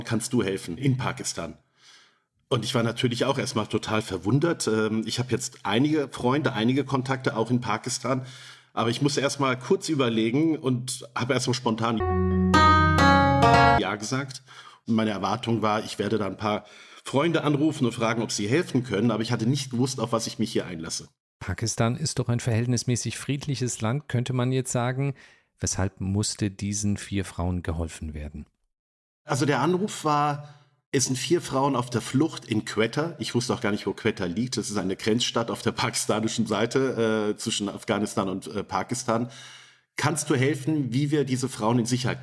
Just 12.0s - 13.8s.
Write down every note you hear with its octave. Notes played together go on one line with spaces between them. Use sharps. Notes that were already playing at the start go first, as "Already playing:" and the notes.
Already playing: F2 F#4
F#3
F#3
F2 D#4
D#3
F#3 C#4
C3
D#2 A#3
C#4